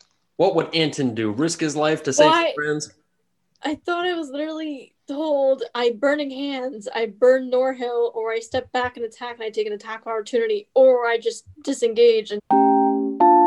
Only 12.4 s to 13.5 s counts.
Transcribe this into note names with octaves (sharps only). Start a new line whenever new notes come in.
A3 C#4 G4 G5 A#5
A#3 D4 F4 F5 A5